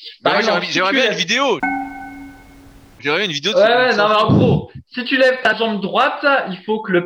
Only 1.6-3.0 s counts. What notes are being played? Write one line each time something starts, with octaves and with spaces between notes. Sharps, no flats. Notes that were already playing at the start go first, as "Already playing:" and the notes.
C#4 G5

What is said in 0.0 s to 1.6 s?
Bah J'aimerais bien une vidéo.